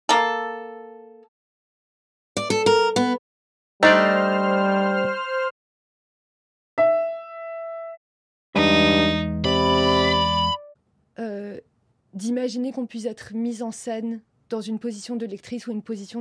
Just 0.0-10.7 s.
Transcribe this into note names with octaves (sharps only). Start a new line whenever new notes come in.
A#3 A4
D5
A4
A#4
B3
G3 A3 D4 D#4 C5 D5 F6
E5
E2 G2 G#3 D#4 E5
C3 D5 B5